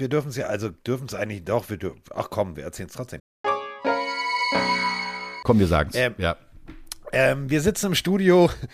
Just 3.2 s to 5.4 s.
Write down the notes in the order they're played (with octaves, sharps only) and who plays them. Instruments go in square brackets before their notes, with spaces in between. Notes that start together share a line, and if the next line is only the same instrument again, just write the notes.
[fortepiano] G#4 C#5 D6
[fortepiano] C#4 A#4 F5 [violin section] B5 C#7
[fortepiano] B1 C#4